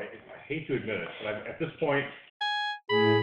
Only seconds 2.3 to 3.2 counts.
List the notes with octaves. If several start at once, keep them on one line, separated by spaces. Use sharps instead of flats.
G#5
A2 G#4 B5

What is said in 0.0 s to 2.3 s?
I, I hate to admit it, but I, at this point,